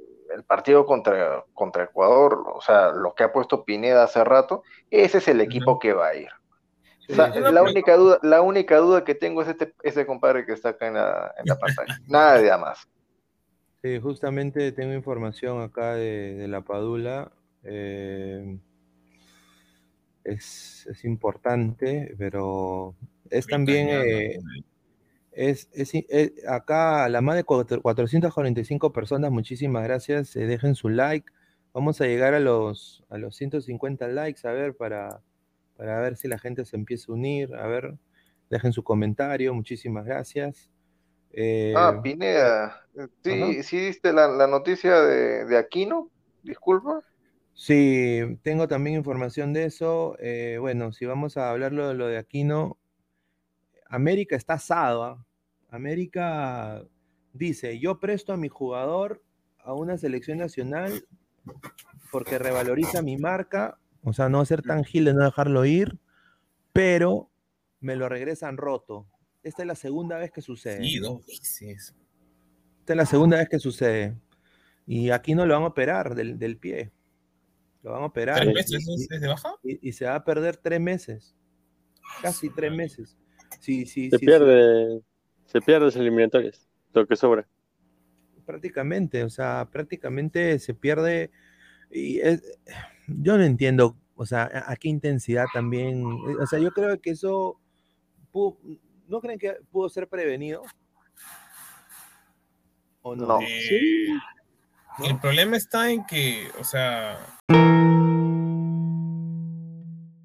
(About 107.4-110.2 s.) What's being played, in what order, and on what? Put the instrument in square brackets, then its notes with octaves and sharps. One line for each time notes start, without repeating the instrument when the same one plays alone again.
[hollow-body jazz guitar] E3 A#4